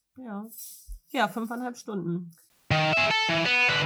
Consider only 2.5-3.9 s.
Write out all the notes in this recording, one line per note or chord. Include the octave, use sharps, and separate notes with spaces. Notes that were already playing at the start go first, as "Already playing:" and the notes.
D#3
G#4 E5
A4
E3
B3
D3 B4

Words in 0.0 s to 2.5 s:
Ja. Ja, fünfeinhalb Stunden.